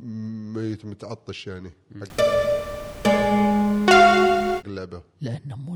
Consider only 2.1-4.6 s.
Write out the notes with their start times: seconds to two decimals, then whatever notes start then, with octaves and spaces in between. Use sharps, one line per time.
2.18 D5
3.05 G#3 D5
3.88 F#4 F5